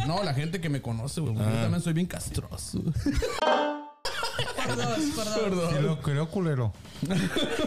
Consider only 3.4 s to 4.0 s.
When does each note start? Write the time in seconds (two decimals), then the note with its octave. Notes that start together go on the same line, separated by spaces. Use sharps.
3.42 D#4
3.47 C4
3.52 D4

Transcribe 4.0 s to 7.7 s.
Dos. Perdón. Sí, lo creo culero.